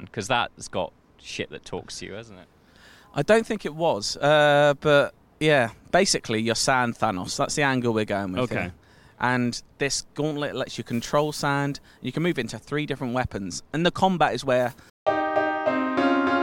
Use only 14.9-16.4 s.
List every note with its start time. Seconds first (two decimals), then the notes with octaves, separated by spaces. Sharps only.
15.07 D#4 G4
15.36 D#4 G4
15.66 C4 D#4
15.97 C#4 F4
16.27 C#4 F4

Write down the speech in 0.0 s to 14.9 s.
Because that's got shit that talks to you, hasn't it? I don't think it was, uh, but yeah, basically you're sand Thanos. That's the angle we're going with. Okay. here. And this gauntlet lets you control sand. You can move into three different weapons, and the combat is where